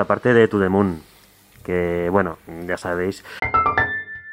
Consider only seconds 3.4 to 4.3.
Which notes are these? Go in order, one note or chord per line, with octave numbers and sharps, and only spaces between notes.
C7
E6
D6
A6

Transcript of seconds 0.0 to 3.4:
parte de To The Moon. Que, bueno, ya sabéis.